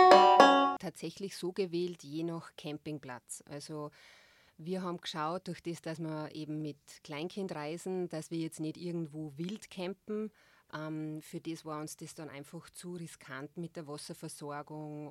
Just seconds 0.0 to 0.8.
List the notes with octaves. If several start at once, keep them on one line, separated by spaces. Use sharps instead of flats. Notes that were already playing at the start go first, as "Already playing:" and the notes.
Already playing: F#4
G3
C#4